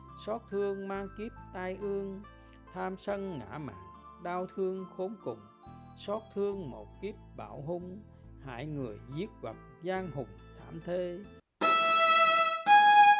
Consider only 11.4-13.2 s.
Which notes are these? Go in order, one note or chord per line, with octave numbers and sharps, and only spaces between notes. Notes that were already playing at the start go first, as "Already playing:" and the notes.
E5
G#5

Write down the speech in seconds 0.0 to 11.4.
xót thương mang kiếp tai ương, tham sân ngã mạn, đau thương khốn cùng. Xót thương một kiếp bạo hung, hại người giết vật gian hùng thảm thê.